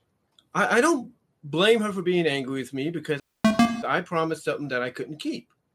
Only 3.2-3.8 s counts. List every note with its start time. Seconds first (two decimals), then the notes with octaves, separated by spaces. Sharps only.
3.44 A3
3.59 A#3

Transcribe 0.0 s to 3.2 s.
I, I don't blame her for being angry with me because